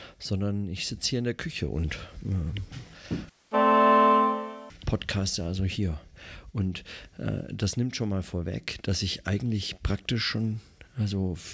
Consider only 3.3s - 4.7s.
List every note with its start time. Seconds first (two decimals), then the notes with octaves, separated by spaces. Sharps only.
3.54 A3 C4 D5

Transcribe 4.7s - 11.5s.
podcaste also hier. Und äh, das nimmt schon mal vorweg, dass ich eigentlich praktisch schon, also